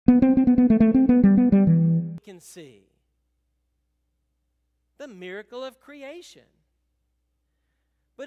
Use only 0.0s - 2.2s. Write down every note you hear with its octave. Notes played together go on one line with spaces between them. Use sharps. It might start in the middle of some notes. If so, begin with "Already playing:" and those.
B3
C4
C4
B3
B3
A3
A3
C4
B3
G3
B3
G3
E3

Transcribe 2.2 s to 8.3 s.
can see. The miracle of creation. But